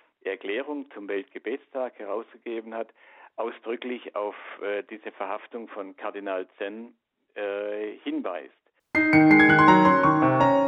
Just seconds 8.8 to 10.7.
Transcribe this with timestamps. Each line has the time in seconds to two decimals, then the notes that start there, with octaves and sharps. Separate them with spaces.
8.95 D#4 C7
9.13 D#3 C#7
9.31 G#3 C7
9.40 G#6
9.49 D#3 F#6
9.59 C6
9.68 F#3 A#5
9.85 C#4 C6
10.03 D#3 C#6
10.22 C3
10.40 C#4 A#5